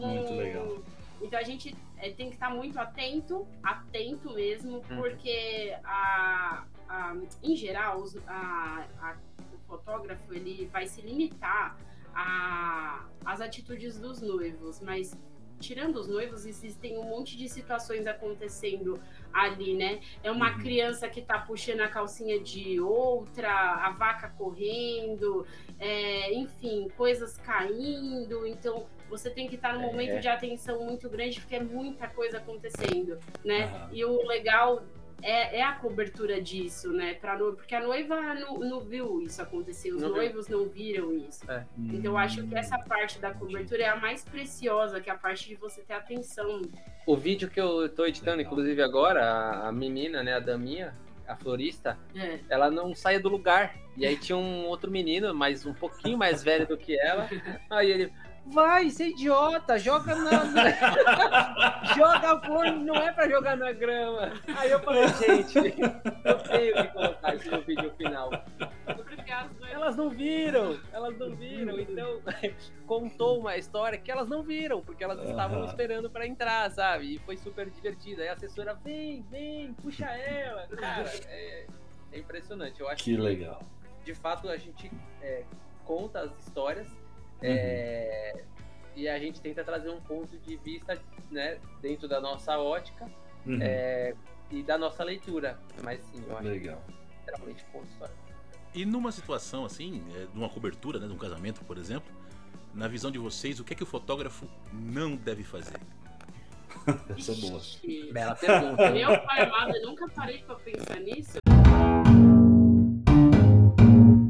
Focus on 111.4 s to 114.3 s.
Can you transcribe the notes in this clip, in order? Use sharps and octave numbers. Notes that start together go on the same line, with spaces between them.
B1 F2
E2
A#1 F#2
D3
F2 G#2
A#1 G#2